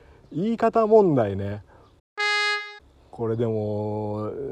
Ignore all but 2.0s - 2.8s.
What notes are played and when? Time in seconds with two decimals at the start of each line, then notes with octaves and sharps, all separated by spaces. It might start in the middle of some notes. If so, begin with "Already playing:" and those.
2.18 G#4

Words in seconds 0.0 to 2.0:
言い方問題ね。